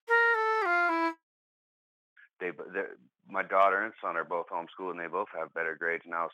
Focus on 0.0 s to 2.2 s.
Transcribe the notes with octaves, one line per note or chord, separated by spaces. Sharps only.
A#4
A4
G4
F4
E4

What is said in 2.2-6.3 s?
They, my daughter and son are both homeschooled, and they both have better grades now.